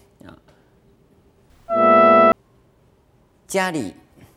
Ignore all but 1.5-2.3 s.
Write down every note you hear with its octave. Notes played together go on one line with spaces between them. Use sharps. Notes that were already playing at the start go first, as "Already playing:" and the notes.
A#2 G#3 B3 E5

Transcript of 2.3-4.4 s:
家里、